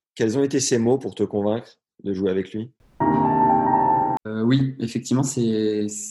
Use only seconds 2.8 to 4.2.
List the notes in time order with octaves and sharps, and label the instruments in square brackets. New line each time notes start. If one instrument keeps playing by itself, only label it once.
[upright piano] D2 C3 D#3 A#3 [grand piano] A#5
[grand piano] A5
G5
A#5
A5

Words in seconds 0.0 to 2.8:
Quels ont été ses mots pour te convaincre de jouer avec lui?